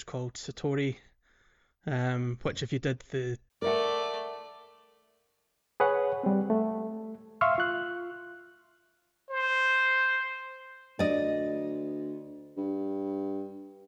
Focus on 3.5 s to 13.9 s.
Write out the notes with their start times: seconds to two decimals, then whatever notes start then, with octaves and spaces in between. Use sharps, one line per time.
3.62 A3 A#4 D5 E5 F#5
5.80 G#4 B4 C#5 F#5
6.23 G3 C4
6.50 A3
7.41 E5 F5 C6 C#6 E6 F6
7.58 F4 F#6
9.30 C5
10.99 D2 D5 D#5
12.57 G2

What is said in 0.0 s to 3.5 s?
called Satori, um, which if you did the